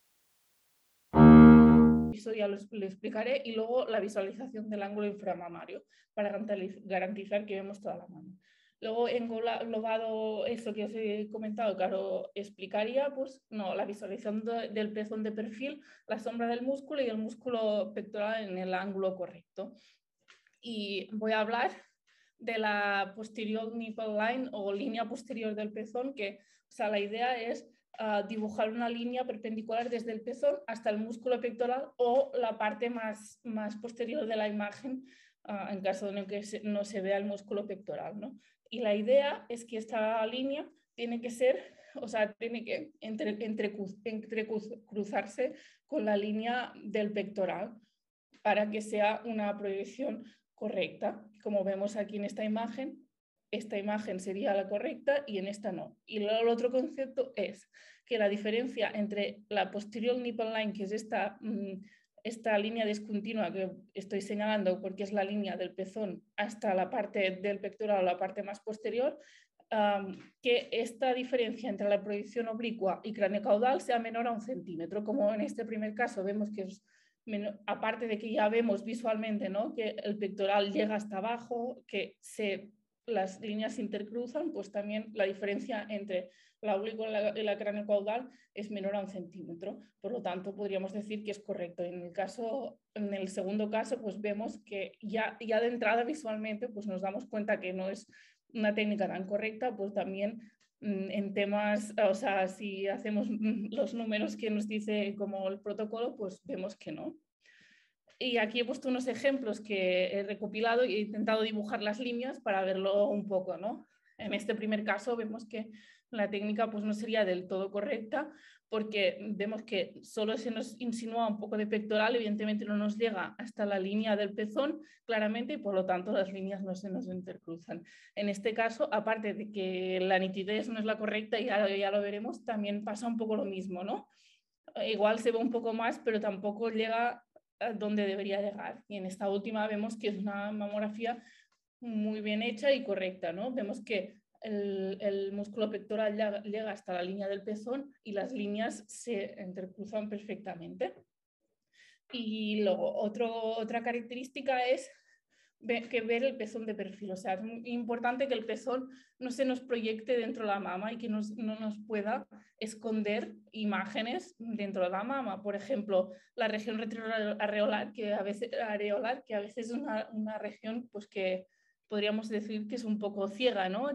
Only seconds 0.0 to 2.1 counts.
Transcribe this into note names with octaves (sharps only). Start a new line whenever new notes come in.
D#2 A#3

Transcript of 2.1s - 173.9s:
eso ya lo, explicaré, y luego la visualización del ángulo inframamario para garantizar que vemos toda la mano. Luego, englobado eso que os he comentado, claro, explicaría pues, no, la visualización del pezón de perfil, la sombra del músculo y el músculo pectoral en el ángulo correcto y voy a hablar de la posterior nipple line o línea posterior del pezón, que o sea, la idea es ah, dibujar una línea perpendicular desde el pezón hasta el músculo pectoral o la parte más, más posterior de la imagen ah, en caso de que no se vea el músculo pectoral. ¿no? Y la idea es que esta línea tiene que ser, o sea, tiene que entre, entre cruzarse con la línea del pectoral para que sea una proyección correcta. Como vemos aquí en esta imagen, esta imagen sería la correcta y en esta no. Y el otro concepto es que la diferencia entre la posterior nipple line, que es esta, mm, esta línea discontinua que estoy señalando porque es la línea del pezón hasta la parte del pectoral o la parte más posterior, que esta diferencia entre la proyección oblicua y craneocaudal sea menor a un centímetro, como en este primer caso vemos que es aparte de que ya vemos visualmente ¿no? que el pectoral llega hasta abajo, que se las líneas se intercruzan, pues también la diferencia entre la oblicuo y la, cráneo caudal es menor a un centímetro. Por lo tanto, podríamos decir que es correcto. En el, caso, en el segundo caso, pues vemos que ya, ya de entrada visualmente pues nos damos cuenta que no es una técnica tan correcta, pues también en temas, o sea, si hacemos los números que nos dice como el protocolo, pues vemos que no. Y aquí he puesto unos ejemplos que he recopilado y he intentado dibujar las líneas para verlo un poco, ¿no? En este primer caso vemos que la técnica pues, no sería del todo correcta porque vemos que solo se nos insinúa un poco de pectoral, evidentemente no nos llega hasta la línea del pezón claramente y por lo tanto las líneas no se nos intercruzan. En este caso, aparte de que la nitidez no es la correcta y ya, ya lo veremos, también pasa un poco lo mismo, ¿no? Igual se ve un poco más, pero tampoco llega donde debería llegar. Y en esta última vemos que es una mamografía muy bien hecha y correcta, ¿no? Vemos que el, músculo pectoral llega hasta la línea del pezón y las líneas se intercruzan perfectamente. Y luego otra característica es que ver el pezón de perfil. O sea, es importante que el pezón no se nos proyecte dentro de la mama y que no nos pueda esconder imágenes dentro de la mama. Por ejemplo, la región retroareolar, que a veces, areolar, que a veces es una, una, región pues, que podríamos decir que es un poco ciega, ¿no?